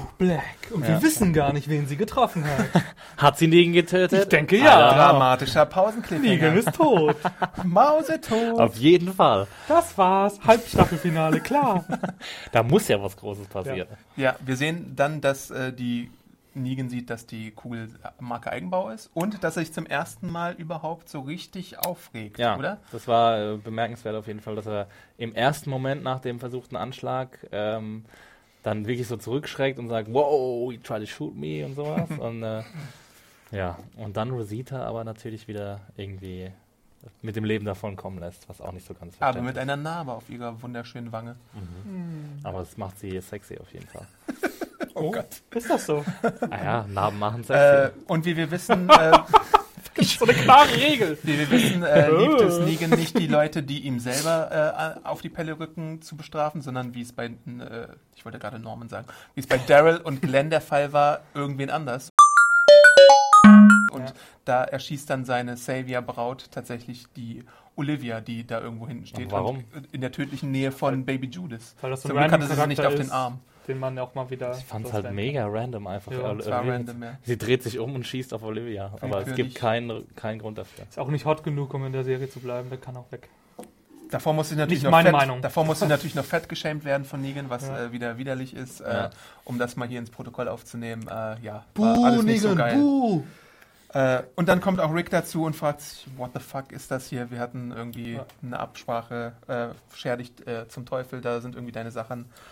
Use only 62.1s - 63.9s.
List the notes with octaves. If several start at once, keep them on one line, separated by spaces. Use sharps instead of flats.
D6
F6
D5
F#6
C#5
G#5
D#6
G#3
F6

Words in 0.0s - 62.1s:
Black. Und wir Ja. wissen gar nicht, wen sie getroffen hat. Hat sie Negan getötet? Ich denke ja. Dramatischer Pausenclip. Negan ist tot. Mausetot. Auf jeden Fall. Das war's. Halbstaffelfinale, klar. Da muss ja was Großes passieren. Ja, wir sehen dann, dass äh, die Negan sieht, dass die Kugel Marke Eigenbau ist und dass er sich zum ersten Mal überhaupt so richtig aufregt, Ja, oder? das war äh, bemerkenswert auf jeden Fall, dass er im ersten Moment nach dem versuchten Anschlag ähm, dann wirklich so zurückschreckt und sagt, wow, you try to shoot me und sowas. und äh, ja, und dann Rosita aber natürlich wieder irgendwie mit dem Leben davon kommen lässt, was auch nicht so ganz Aber mit einer Narbe auf ihrer wunderschönen Wange. ist. Aber es macht sie sexy auf jeden Fall. Oh, Gott. Ist das so? Ah ja, Narben machen Äh, sexy. und wie wir wissen, äh, So eine klare Regel. wie wir wissen, äh, liebt es Negan nicht die Leute, die ihm selber äh, auf die Pelle rücken, zu bestrafen, sondern wie es bei, äh, ich wollte gerade Norman sagen, wie es bei Daryl und Glenn der Fall war, irgendwen anders.